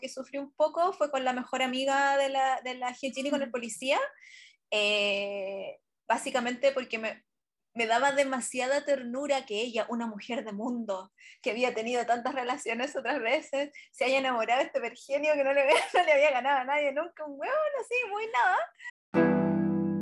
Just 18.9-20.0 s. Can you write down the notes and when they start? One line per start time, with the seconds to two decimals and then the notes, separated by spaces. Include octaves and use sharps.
19.14 G2 E3 B3 E4